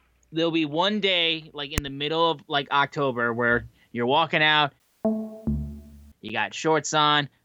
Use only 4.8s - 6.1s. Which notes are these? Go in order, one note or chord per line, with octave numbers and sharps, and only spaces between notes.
A3
D2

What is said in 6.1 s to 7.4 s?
you got shorts on,